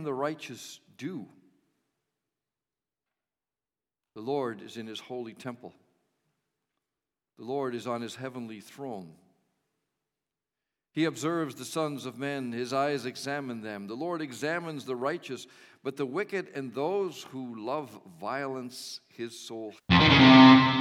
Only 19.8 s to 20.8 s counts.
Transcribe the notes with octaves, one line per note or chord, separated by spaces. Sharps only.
F2
D#3
C#3
C3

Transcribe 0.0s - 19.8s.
the righteous do? The Lord is in his holy temple. The Lord is on his heavenly throne. He observes the sons of men, his eyes examine them. The Lord examines the righteous, but the wicked and those who love violence his soul